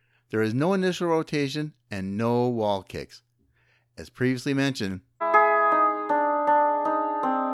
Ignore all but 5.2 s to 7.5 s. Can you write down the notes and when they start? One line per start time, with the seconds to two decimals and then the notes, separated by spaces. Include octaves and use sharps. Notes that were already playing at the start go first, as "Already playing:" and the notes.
Already playing: G#3 E4
5.34 G#4
5.72 D#4
6.09 D4
6.47 D4
6.85 D#4
7.23 C4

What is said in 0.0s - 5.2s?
There is no initial rotation and no wall kicks. As previously mentioned,